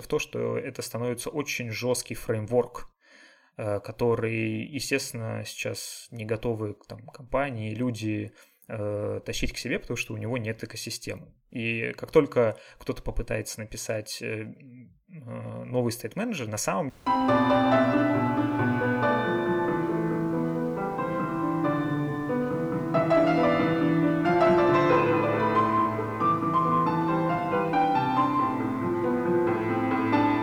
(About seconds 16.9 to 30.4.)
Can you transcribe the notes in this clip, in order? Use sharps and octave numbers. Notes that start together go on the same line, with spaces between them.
C4 B5
B2 D5
C4 D5
B2 E5
D4
B2
D4
B2
B3
A3 D5
F3
F3
E3
A3
E3
B3
B3
G3
E3 C5
E3
D4
D3 D5
D3
D3
B3
E3
E3
E3 E5
E5
D4
F5
B3
D5
E3
D4
D4
F3 F5
E5
F3
D5
D3
C5
A2 B4
B4
A2
D5
A3
B5
A2 C6
A2
A3
E3 D6
E3
C6
B3
E3 A5
G3 C5
E3 F5
G3 B4
D4 G5
C3 A5
D4 C6
A2
A2
F3
B3
F3
A2
C4
A2
D4 A5